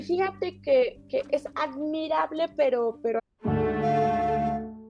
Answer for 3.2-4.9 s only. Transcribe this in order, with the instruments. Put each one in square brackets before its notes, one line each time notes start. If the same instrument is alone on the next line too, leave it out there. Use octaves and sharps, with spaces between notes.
[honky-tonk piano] D2 G#2 [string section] A3
[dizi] F5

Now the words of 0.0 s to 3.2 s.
fíjate que, es admirable, pero, pero